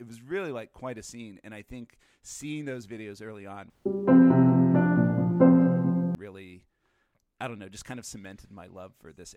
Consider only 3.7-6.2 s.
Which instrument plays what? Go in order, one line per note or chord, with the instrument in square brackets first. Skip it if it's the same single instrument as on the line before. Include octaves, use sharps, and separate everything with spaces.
[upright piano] G3
F3 C4 C5
C3
F3
F3 D4 D5
A#2
F3
F3 C4 C5
C3
F3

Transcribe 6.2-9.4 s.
really, I don't know, just kind of cemented my love for this.